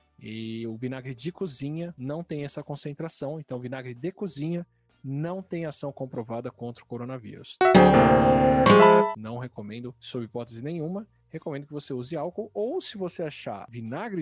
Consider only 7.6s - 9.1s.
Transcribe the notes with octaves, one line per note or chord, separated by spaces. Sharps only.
F#4 E5
D2 F#3 C4 G#4
A2 C3 A#3
F3 G3 G#3 C5 C#6
E5 A5 B5